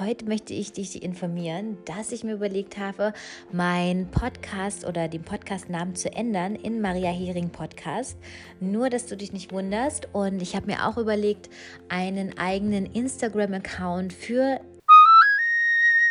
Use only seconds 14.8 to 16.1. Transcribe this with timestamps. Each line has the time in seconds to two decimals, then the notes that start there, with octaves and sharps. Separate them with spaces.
14.88 D#6
15.05 E6
15.21 G#6
15.38 A#6